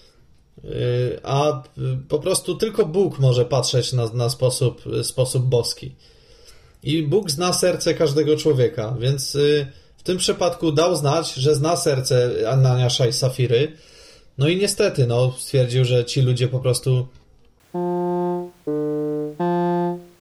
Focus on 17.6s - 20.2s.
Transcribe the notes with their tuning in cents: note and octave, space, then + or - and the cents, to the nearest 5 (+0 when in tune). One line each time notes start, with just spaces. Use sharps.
F3 +20
D3 +35
F3 +0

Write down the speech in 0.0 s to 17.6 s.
Y, a po prostu tylko Bóg może patrzeć na, na sposób, sposób boski. I Bóg zna serce każdego człowieka, więc y, tym przypadku dał znać, że zna serce Ananiasza i Safiry. No i niestety, no, stwierdził, że ci ludzie po prostu